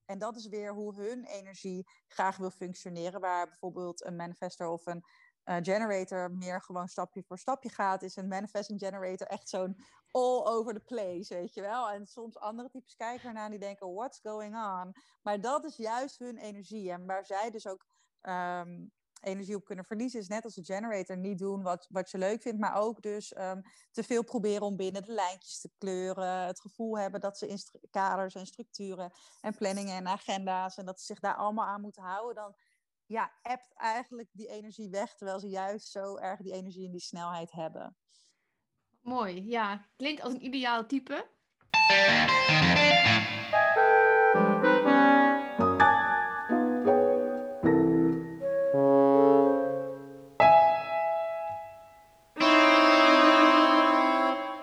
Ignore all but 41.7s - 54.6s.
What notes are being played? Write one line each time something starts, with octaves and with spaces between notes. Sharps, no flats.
A5
G3
D#2
C5
D#3
F2
D4
F5
A2
D#5 E5 G5 G#5
A4 B4 G5
G2 F3 G3 G#3 G4
C4 D#4 B4
G3 B3 C#4
F#2 D#6
G#5 A5 D6 F#6 G#6 A6
B3 D#4 F4
B3 G#4 B4 C#5 G5
C2 E3 E4 A4 A#4 A#6
C#5
C#3
A4
C5
E5 G#5
C4 D#4 E4 C#5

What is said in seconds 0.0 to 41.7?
En dat is weer hoe hun energie graag wil functioneren. Waar bijvoorbeeld een manifester of een uh, generator meer gewoon stapje voor stapje gaat, is een manifesting generator echt zo'n all over the place, weet je wel. En soms andere types kijken ernaar en die denken, what's going on? Maar dat is juist hun energie. En waar zij dus ook um, energie op kunnen verliezen, is net als de generator niet doen wat, wat je leuk vindt, maar ook dus um, te veel proberen om binnen de lijntjes te kleuren. Het gevoel hebben dat ze in kaders en structuren en planningen en agenda's en dat ze zich daar allemaal aan moeten houden. Dan ja, appt eigenlijk die energie weg, terwijl ze juist zo erg die energie en die snelheid hebben. Mooi, ja. Klinkt als een ideaal type,